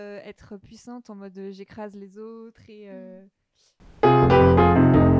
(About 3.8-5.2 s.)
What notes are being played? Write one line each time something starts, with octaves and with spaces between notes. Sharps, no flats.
C3 F4 G#4
F1
G4 B4
F2
F3 F4 G#4
C3 D#4
F1 D#4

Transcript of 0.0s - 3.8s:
être puissante en mode j'écrase les autres. Et, euh,